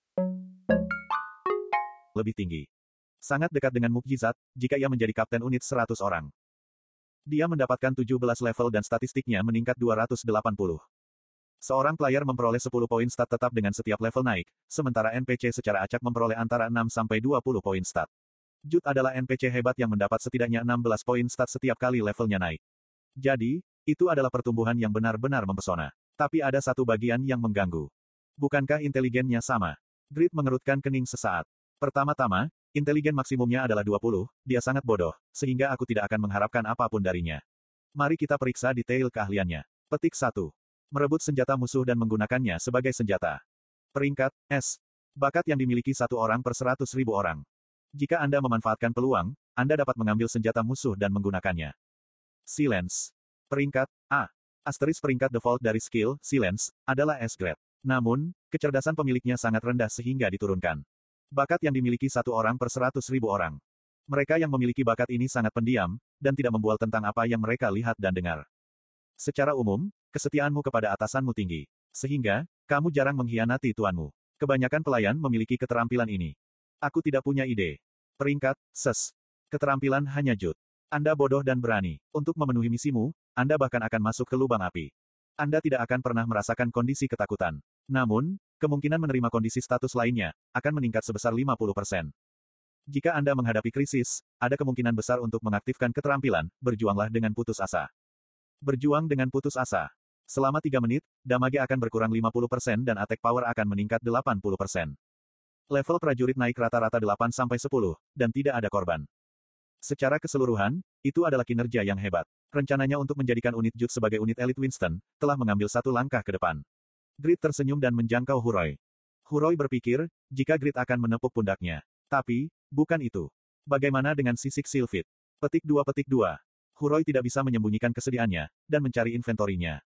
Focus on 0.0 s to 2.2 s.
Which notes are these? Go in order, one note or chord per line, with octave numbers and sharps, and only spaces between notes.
F#3
D2 F3 G#3 C#5
F6 C#7
A5 C6 D6 D#6 F#6
F#4 G#4
F5 G#5 C6 A#6 C#7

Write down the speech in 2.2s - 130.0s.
lebih tinggi. Sangat dekat dengan mukjizat, jika ia menjadi kapten unit 100 orang. Dia mendapatkan 17 level dan statistiknya meningkat 280. Seorang player memperoleh 10 poin stat tetap dengan setiap level naik, sementara NPC secara acak memperoleh antara 6 sampai 20 poin stat. Jut adalah NPC hebat yang mendapat setidaknya 16 poin stat setiap kali levelnya naik. Jadi, itu adalah pertumbuhan yang benar-benar mempesona. Tapi ada satu bagian yang mengganggu. Bukankah inteligennya sama? Grid mengerutkan kening sesaat. Pertama-tama, inteligen maksimumnya adalah 20, dia sangat bodoh, sehingga aku tidak akan mengharapkan apa pun darinya. Mari kita periksa detail keahliannya. Petik 1. Merebut senjata musuh dan menggunakannya sebagai senjata. Peringkat, S. Bakat yang dimiliki satu orang per seratus ribu orang. Jika Anda memanfaatkan peluang, Anda dapat mengambil senjata musuh dan menggunakannya. Silence. Peringkat, A. Asteris peringkat default dari skill, Silence, adalah S-grade. Namun, kecerdasan pemiliknya sangat rendah sehingga diturunkan. Bakat yang dimiliki satu orang per seratus ribu orang. Mereka yang memiliki bakat ini sangat pendiam, dan tidak membual tentang apa yang mereka lihat dan dengar. Secara umum, kesetiaanmu kepada atasanmu tinggi. Sehingga, kamu jarang mengkhianati tuanmu. Kebanyakan pelayan memiliki keterampilan ini. Aku tidak punya ide. Peringkat, ses. Keterampilan hanya jut. Anda bodoh dan berani. Untuk memenuhi misimu, Anda bahkan akan masuk ke lubang api. Anda tidak akan pernah merasakan kondisi ketakutan. Namun, kemungkinan menerima kondisi status lainnya, akan meningkat sebesar 50%. Jika Anda menghadapi krisis, ada kemungkinan besar untuk mengaktifkan keterampilan, berjuanglah dengan putus asa. Berjuang dengan putus asa. Selama 3 menit, damage akan berkurang 50% dan attack power akan meningkat 80%. Level prajurit naik rata-rata 8-10, dan tidak ada korban. Secara keseluruhan, itu adalah kinerja yang hebat. Rencananya untuk menjadikan unit Jut sebagai unit elit Winston, telah mengambil satu langkah ke depan. Grit tersenyum dan menjangkau Huroy. Huroy berpikir, jika Grit akan menepuk pundaknya. Tapi, bukan itu. Bagaimana dengan sisik Silfit? Petik 2 petik 2. Huroy tidak bisa menyembunyikan kesedihannya, dan mencari inventorinya.